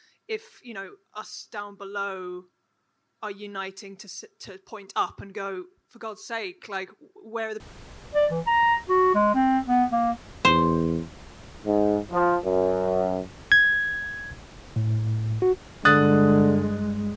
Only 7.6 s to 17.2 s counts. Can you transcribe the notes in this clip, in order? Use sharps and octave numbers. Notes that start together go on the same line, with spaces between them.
D5
E3
A#5
F#4
G#3
C4
B3
A#3
E2 C5
G#2
F3
F#2
G#6
A2
F#4
G2 D3 G#3 D#6 F#6 A6